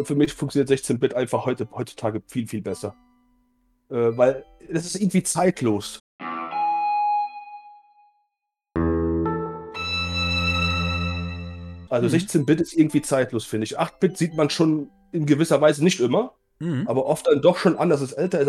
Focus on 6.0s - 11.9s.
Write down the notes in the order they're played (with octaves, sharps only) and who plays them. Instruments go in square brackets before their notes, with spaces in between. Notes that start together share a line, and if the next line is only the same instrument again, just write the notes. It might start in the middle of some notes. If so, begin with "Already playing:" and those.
[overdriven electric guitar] E2
G#5
[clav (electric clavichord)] E2
A4
[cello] F2 [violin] E6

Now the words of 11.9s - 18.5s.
Also mhm. 16-Bit ist irgendwie zeitlos, finde ich. 8-Bit sieht man schon in gewisser Weise nicht immer, mhm. aber oft dann doch schon an, dass es älter ist.